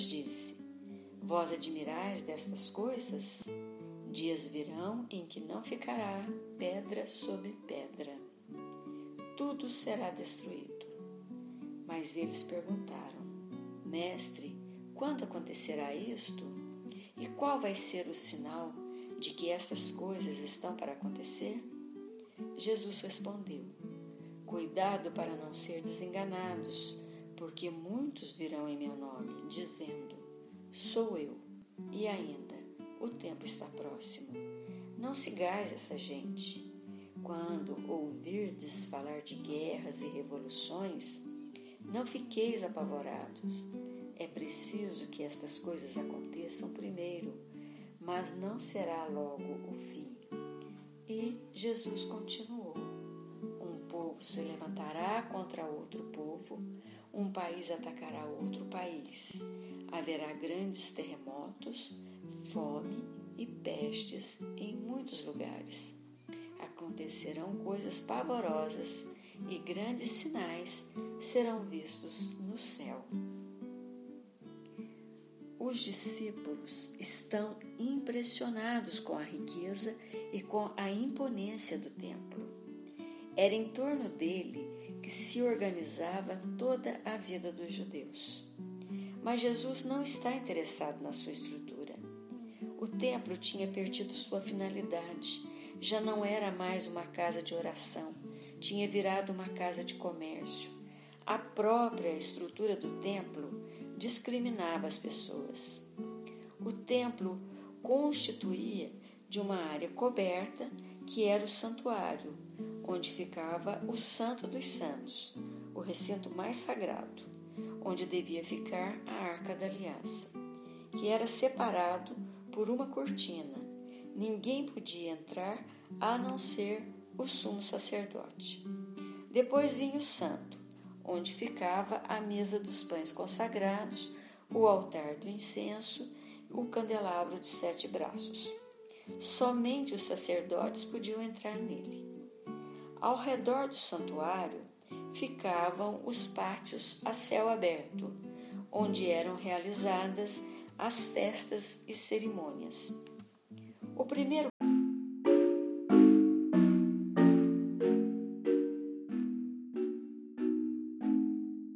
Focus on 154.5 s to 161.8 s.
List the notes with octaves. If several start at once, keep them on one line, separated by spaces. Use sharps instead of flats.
A3 C4 F4
D4 F4 G#4 C#5
G#3 C4 D#4 F#4 A4
F#3 B3 E4
F3 A#3 C#4 F4 A4
A3 C#4 F#4 A#4
D4 F#4 A#4
G#3 B3 E4
A#3 D4 F#4
B3 D#4 F#4
A3 C4 D#4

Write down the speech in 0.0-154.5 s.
disse: Vós admirais destas coisas? Dias virão em que não ficará pedra sobre pedra. Tudo será destruído. Mas eles perguntaram: Mestre, quando acontecerá isto? E qual vai ser o sinal de que estas coisas estão para acontecer? Jesus respondeu: Cuidado para não ser desenganados, porque muitos virão em meu nome, dizendo: Sou eu. E ainda, o tempo está próximo. Não sigais essa gente. Quando ouvirdes falar de guerras e revoluções, não fiqueis apavorados. É preciso que estas coisas aconteçam primeiro mas não será logo o fim. E Jesus continuou: Um povo se levantará contra outro povo, um país atacará outro país. Haverá grandes terremotos, fome e pestes em muitos lugares. Acontecerão coisas pavorosas e grandes sinais serão vistos no céu. Os discípulos estão impressionados com a riqueza e com a imponência do templo. Era em torno dele que se organizava toda a vida dos judeus. Mas Jesus não está interessado na sua estrutura. O templo tinha perdido sua finalidade, já não era mais uma casa de oração, tinha virado uma casa de comércio. A própria estrutura do templo discriminava as pessoas. O templo constituía de uma área coberta que era o santuário, onde ficava o Santo dos Santos, o recinto mais sagrado, onde devia ficar a Arca da Aliança, que era separado por uma cortina. Ninguém podia entrar a não ser o sumo sacerdote. Depois vinha o santo, onde ficava a mesa dos pães consagrados, o altar do incenso, o candelabro de sete braços. Somente os sacerdotes podiam entrar nele. Ao redor do santuário ficavam os pátios a céu aberto, onde eram realizadas as festas e cerimônias. O primeiro